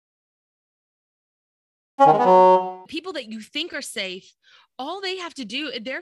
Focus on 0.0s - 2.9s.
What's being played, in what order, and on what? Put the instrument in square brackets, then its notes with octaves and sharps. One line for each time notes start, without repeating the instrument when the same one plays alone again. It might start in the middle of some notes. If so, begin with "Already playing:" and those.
[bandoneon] C#4
D#3
G#3
B3
F#3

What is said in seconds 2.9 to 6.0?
people that you think are safe, all they have to do, their